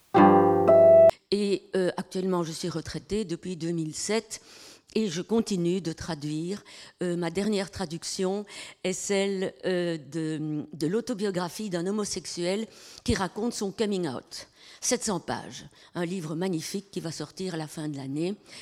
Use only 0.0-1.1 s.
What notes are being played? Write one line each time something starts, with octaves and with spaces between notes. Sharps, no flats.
G2 F3 G4
E5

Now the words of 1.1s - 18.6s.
Et euh, actuellement, je suis retraitée depuis 2007. Et je continue de traduire. Euh, ma dernière traduction est celle euh, de, de l'autobiographie d'un homosexuel qui raconte son coming out. 700 pages, un livre magnifique qui va sortir à la fin de l'année.